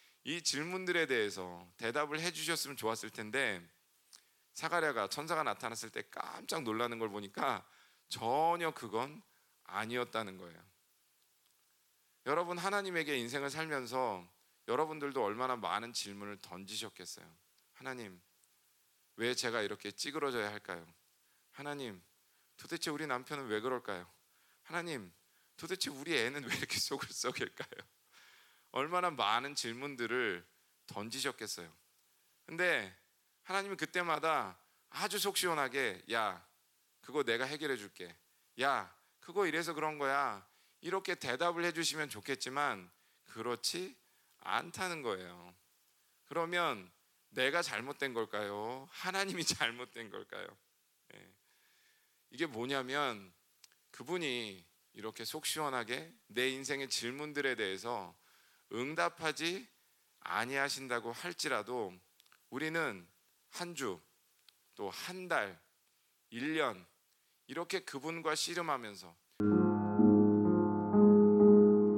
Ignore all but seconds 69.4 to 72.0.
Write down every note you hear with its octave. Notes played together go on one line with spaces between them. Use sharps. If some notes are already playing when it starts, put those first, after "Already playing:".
Already playing: G#2
F3
G#2
F3
G#3
G#3